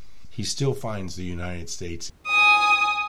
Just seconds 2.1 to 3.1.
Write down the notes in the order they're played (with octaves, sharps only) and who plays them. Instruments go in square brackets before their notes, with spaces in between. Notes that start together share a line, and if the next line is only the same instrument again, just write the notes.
[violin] G#5 D#6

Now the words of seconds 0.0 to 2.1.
He still finds the United States